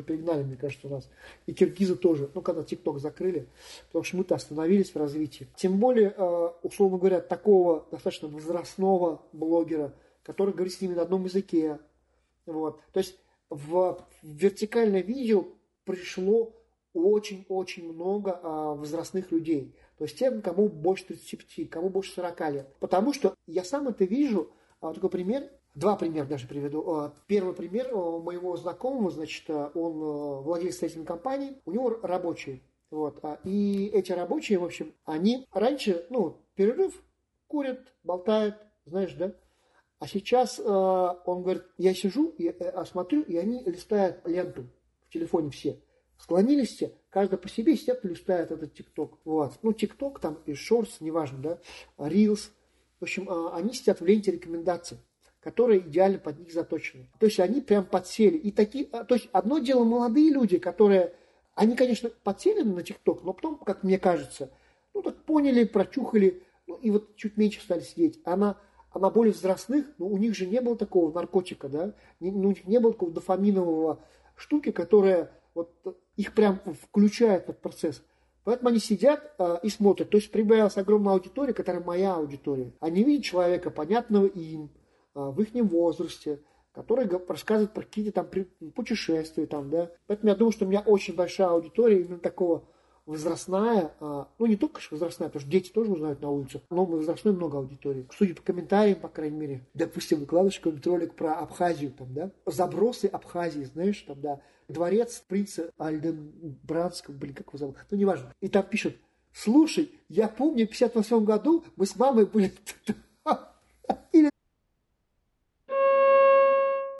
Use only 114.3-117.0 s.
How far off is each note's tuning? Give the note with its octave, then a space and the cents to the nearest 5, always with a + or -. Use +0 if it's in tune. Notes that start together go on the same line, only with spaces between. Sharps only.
C#5 -25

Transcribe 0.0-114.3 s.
перегнали, мне кажется, у нас. И киргизы тоже. Ну, когда ТикТок закрыли. Потому что мы-то остановились в развитии. Тем более, э, условно говоря, такого достаточно возрастного блогера, который говорит с ними на одном языке. Вот. То есть в вертикальное видео пришло очень-очень много а, возрастных людей. То есть тем, кому больше 35, кому больше 40 лет. Потому что я сам это вижу, а, такой пример, Два примера даже приведу. А, первый пример моего знакомого, значит, а, он а, владелец строительной компании, у него рабочие. Вот. И эти рабочие, в общем, они раньше, ну, перерыв, курят, болтают, знаешь, да? А сейчас он говорит, я сижу, и э, смотрю, и они листают ленту в телефоне все. Склонились все, каждый по себе сидят и листают этот ТикТок. Вот. Ну, ТикТок там и Шортс, неважно, да, Рилс. В общем, они сидят в ленте рекомендаций которые идеально под них заточены. То есть они прям подсели. И такие, а, то есть одно дело молодые люди, которые, они, конечно, подсели на ТикТок, но потом, как мне кажется, ну так поняли, прочухали, ну и вот чуть меньше стали сидеть. Она, она более взрослых, но у них же не было такого наркотика, да, не, ну, у них не было такого дофаминового штуки, которая вот их прям включает этот процесс. Поэтому они сидят э, и смотрят. То есть прибавилась огромная аудитория, которая моя аудитория. Они видят человека, понятного им, а, в их возрасте, которые рассказывают про какие-то там путешествия. Там, да. Поэтому я думаю, что у меня очень большая аудитория именно такого возрастная, а, ну не только возрастная, потому что дети тоже узнают на улицах, но возрастной много аудитории. Судя по комментариям, по крайней мере, допустим, выкладываешь какой-нибудь ролик про Абхазию, там, да, забросы Абхазии, знаешь, там, да, дворец принца Альденбранского, блин, как его зовут, ну неважно. И там пишут, слушай, я помню, в 58 году мы с мамой были или